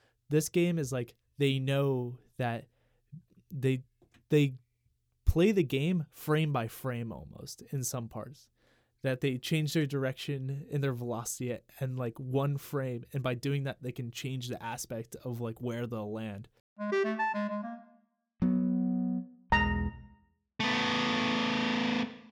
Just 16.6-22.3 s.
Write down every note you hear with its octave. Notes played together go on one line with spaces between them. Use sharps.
G#3
G4
A3
A5
G#3
G#3
A#3
F#3 B3
B1 E2 G#3 A#5
A3 B3